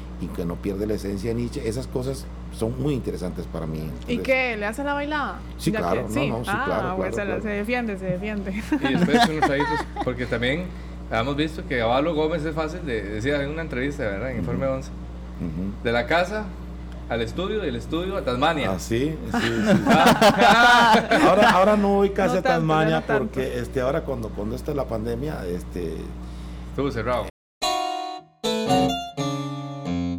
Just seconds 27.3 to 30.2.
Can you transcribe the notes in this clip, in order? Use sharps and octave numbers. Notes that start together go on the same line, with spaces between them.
D#4 F4 F#4 A#5 B5 C#6
A3 E4 A4 B4
C2 C#3 F#3 F#5 A#5
F5
C#3 D4
F2